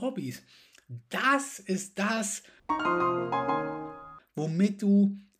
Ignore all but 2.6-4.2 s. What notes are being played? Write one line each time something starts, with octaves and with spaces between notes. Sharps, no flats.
D#4 A#5 C#6
F6
F3 C6 D#6
C3 C6 D#6
A#3
C#4 G#5 C6
D#3 G#5 C6